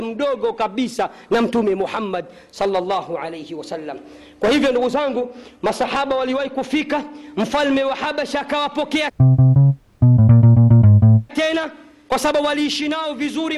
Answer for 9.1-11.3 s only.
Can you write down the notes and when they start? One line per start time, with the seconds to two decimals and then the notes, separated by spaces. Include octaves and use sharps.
9.20 C3
9.38 C3
9.56 C#3
10.02 B2
10.18 A2
10.29 A#2
10.43 A#2
10.57 A#2
10.70 A#2
10.83 G#2
11.02 A2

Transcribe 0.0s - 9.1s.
mdogo kabisa na mtume muhammad salllahu alaihi wasallam kwa hivyo ndugu zangu masahaba waliwahi kufika mfalme wa habasha akawapokea